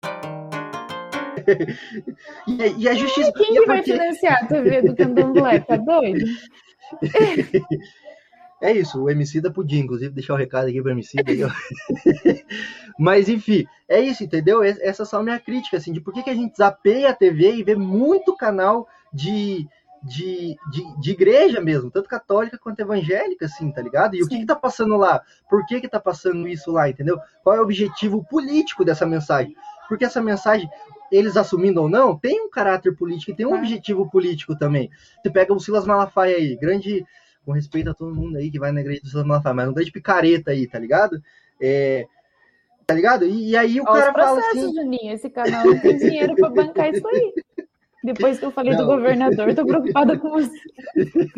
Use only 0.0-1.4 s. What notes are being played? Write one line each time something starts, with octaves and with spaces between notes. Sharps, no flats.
F3 G3 D#4 B4 D5
D#3
G#3 D4 F#4 G#4
A#3 F4
F3 C5
C#4 D4 F#4 A#4 C5 F5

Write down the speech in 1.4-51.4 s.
e, e, a justiça. quem que vai financiar a TV do Candomblé? Tá doido? É isso, o MC da Pudim, inclusive, deixar o um recado aqui para o MC. Mas, enfim, é isso, entendeu? Essa só é a minha crítica, assim, de por que, que a gente zapeia a TV e vê muito canal de, de, de, de, igreja mesmo, tanto católica quanto evangélica, assim, tá ligado? E Sim. o que, que tá passando lá? Por que que tá passando isso lá, entendeu? Qual é o objetivo político dessa mensagem? Porque essa mensagem, eles assumindo ou não, tem um caráter político e tem um é. objetivo político também. Você pega o Silas Malafaia aí, grande, com respeito a todo mundo aí que vai na igreja do Silas Malafaia, mas um grande picareta aí, tá ligado? É, tá ligado? E, e aí o Olha cara fala assim... Juninho, esse canal não tem dinheiro para bancar isso aí. Depois que eu falei não. do governador, tô preocupada com você.